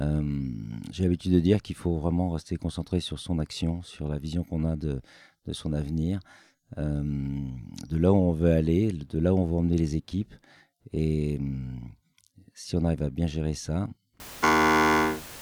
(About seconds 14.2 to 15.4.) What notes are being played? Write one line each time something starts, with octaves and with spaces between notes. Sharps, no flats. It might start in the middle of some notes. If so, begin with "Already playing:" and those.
D#2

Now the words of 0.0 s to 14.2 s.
J'ai l'habitude de dire qu'il faut vraiment rester concentré sur son action, sur la vision qu'on a de, de, son avenir, de là où on veut aller, de là où on veut emmener les équipes. Et si on arrive à bien gérer ça,